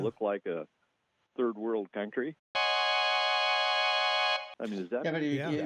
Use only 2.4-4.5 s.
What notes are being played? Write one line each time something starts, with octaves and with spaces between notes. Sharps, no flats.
C#5 D#5 F#5 G#5 C6